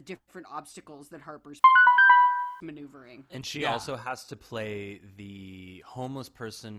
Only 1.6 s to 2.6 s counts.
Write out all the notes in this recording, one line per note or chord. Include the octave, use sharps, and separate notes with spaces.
C6
F#6
B5
G6
B5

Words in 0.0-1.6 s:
different obstacles that Harper's